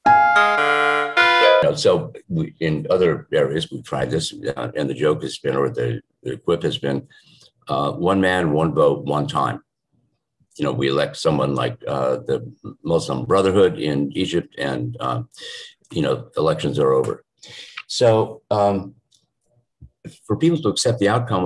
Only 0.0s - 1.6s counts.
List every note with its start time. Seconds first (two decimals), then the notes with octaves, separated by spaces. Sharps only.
0.06 F5 G#5
0.36 G#3 F6
0.58 D3
1.17 F4 B4
1.41 A#4 C5 D#5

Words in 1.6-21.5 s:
know, so we, in other areas we've tried this, uh, and the joke has been, or the, the quip has been, uh, one man, one vote, one time you know, we elect someone like uh, the Muslim Brotherhood in Egypt, and um, you know, elections are over. So um, for people to accept the outcome